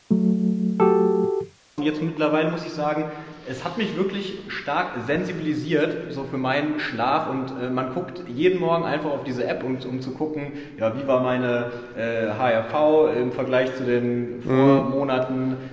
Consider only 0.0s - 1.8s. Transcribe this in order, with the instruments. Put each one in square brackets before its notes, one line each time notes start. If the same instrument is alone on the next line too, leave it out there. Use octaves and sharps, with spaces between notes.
[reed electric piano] F#3 A3
[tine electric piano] F#4 G4 A4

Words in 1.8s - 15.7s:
und jetzt mittlerweile muss ich sagen, es hat mich wirklich stark sensibilisiert, so für meinen Schlaf. Und äh, man guckt jeden Morgen einfach auf diese App, um, um zu gucken, ja, wie war meine äh, HRV im Vergleich zu den Vormonaten,